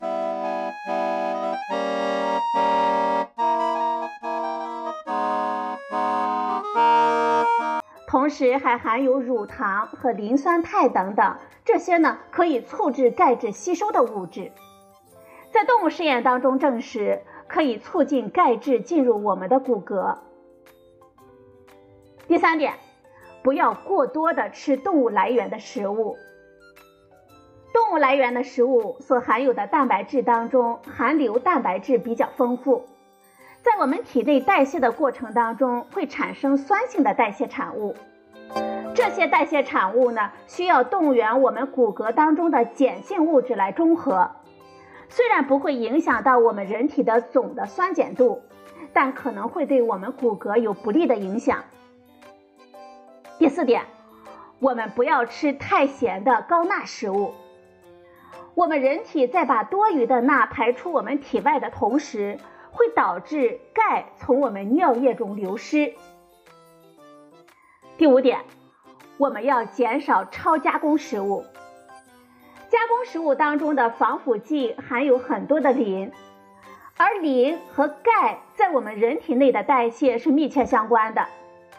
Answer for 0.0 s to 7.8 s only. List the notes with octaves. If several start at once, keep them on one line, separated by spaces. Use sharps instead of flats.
G3 B3 E4 E5
G#5
G3 B3 E4
D#5
E5
G5
G#5
G3 A#3 C#4 A#5
G3 A#3 C#4
A#3 E4 A#5
B5
G#5
A#5
G#5
A#3 E4 G#5
G5
G5
E5
D#5
G#3 B3 D#4 C#5
G#3 B3 D#4
G4
G#4
A#3 D#4 A#4
A#3 D#4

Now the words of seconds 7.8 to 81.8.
同时还含有乳糖和磷酸肽等等，这些呢可以促进钙质吸收的物质，在动物实验当中证实可以促进钙质进入我们的骨骼。第三点，不要过多的吃动物来源的食物。动物来源的食物所含有的蛋白质当中，含硫蛋白质比较丰富。在我们体内代谢的过程当中，会产生酸性的代谢产物。这些代谢产物呢，需要动员我们骨骼当中的碱性物质来中和。虽然不会影响到我们人体的总的酸碱度，但可能会对我们骨骼有不利的影响。第四点，我们不要吃太咸的高钠食物。我们人体在把多余的钠排出我们体外的同时，会导致钙从我们尿液中流失。第五点，我们要减少超加工食物。加工食物当中的防腐剂含有很多的磷，而磷和钙在我们人体内的代谢是密切相关的。